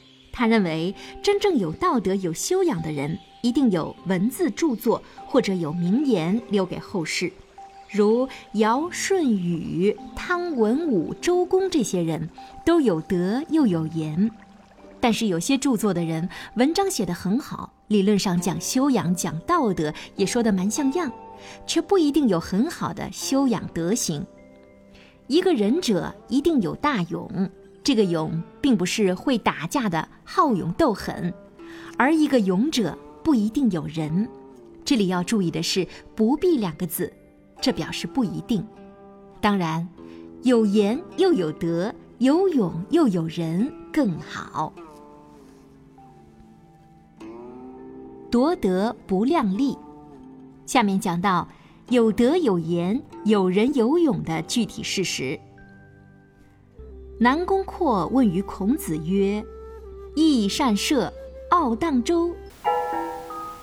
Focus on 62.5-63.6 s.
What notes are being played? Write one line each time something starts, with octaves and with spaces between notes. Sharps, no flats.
B4 D#5 F5 G#5 A#5 B5
E4 D5 G5 A#5
D#6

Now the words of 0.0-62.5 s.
他认为，真正有道德、有修养的人，一定有文字著作或者有名言留给后世。如尧舜禹汤文武周公这些人，都有德又有言，但是有些著作的人文章写得很好，理论上讲修养、讲道德也说得蛮像样，却不一定有很好的修养德行。一个仁者一定有大勇，这个勇并不是会打架的好勇斗狠，而一个勇者不一定有仁。这里要注意的是“不必”两个字。这表示不一定。当然，有言又有德，有勇又有仁更好。夺得不量力。下面讲到有德有言、有仁有勇的具体事实。南宫括问于孔子曰：“义善射，傲荡周，